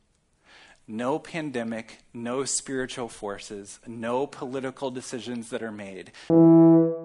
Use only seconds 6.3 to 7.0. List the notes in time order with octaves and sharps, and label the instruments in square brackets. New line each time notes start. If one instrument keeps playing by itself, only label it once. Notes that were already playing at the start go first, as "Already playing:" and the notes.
Already playing: [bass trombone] E3